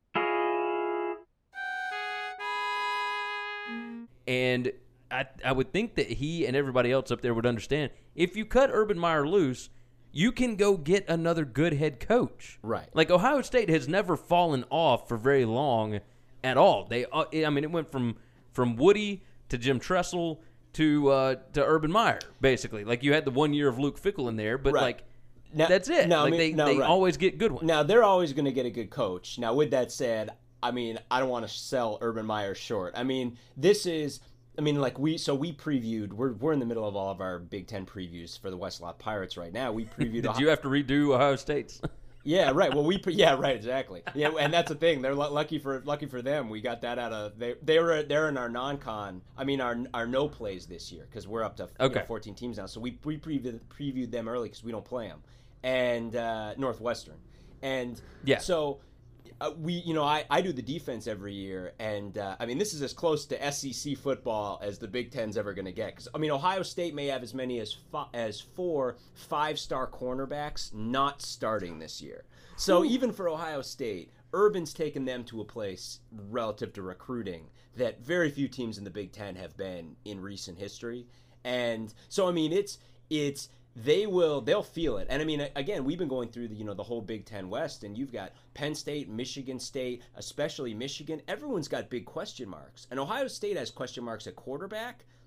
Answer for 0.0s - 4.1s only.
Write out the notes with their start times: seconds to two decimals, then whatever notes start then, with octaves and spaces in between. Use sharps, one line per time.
0.16 E4 F4 G#4 C#5 D#5
1.56 F#5 G5
1.92 G#4
2.40 G#4 B5
3.65 A#3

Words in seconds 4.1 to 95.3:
and I I would think that he and everybody else up there would understand if you cut Urban Meyer loose. You can go get another good head coach. Right. Like Ohio State has never fallen off for very long at all. They, uh, I mean, it went from from Woody to Jim Tressel to uh, to Urban Meyer, basically. Like you had the one year of Luke Fickell in there, but Right. like Now- that's it. no, I mean- they, no, they right. always get good ones. Now they're always going to get a good coach. Now, with that said, I mean, I don't want to sell Urban Meyer short. I mean, this is, I mean, like we, so we previewed. We're we're in the middle of all of our Big Ten previews for the Westlot Pirates right now. We previewed. Did you have to redo Ohio State's? Yeah, right. Well, we yeah, right, exactly. Yeah, and that's the thing. They're lu- lucky for lucky for them. We got that out of they they were they're in our non-con. I mean our our no plays this year because we're up to you know, Okay. 14 teams now. So we we previewed, previewed them early because we don't play them and uh, Northwestern and Yeah. So uh, we, you know, I, I do the defense every year, and uh, I mean, this is as close to SEC football as the Big Ten's ever going to get. Because I mean, Ohio State may have as many as fi- as four five-star cornerbacks not starting this year. So even for Ohio State, Urban's taken them to a place relative to recruiting that very few teams in the Big Ten have been in recent history. And so, I mean, it's it's they will they'll feel it. And i mean again we've been going through the you know the whole big ten west and you've got penn state michigan state especially michigan. Everyone's got big question marks. And ohio state has question marks at quarterback